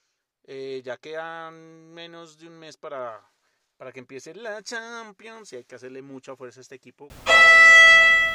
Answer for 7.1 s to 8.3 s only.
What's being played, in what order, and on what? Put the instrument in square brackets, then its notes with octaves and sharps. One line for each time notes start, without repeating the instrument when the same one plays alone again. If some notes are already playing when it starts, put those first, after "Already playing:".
[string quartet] E5